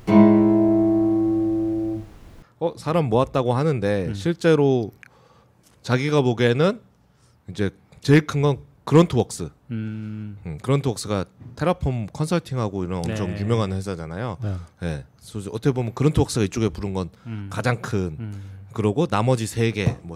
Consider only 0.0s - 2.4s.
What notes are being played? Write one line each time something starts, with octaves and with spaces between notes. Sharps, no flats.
A2 G#3 D#4 E4